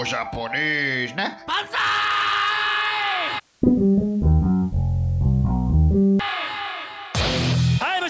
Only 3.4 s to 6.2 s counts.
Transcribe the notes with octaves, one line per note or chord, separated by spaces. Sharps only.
B3
G3
G#3
D#2
F#2
F1
C2
B1
D#2
G3